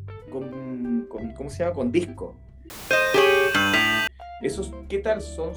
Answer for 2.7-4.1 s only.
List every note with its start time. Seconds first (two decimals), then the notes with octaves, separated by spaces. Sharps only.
2.91 C5 D#5 G6 D#7
3.14 G4 G#4 C#5 E7 F#7
3.55 G2 G6 F#7
3.73 A2 B6 F7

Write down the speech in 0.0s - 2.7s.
con, con ¿cómo se llama? Con disco.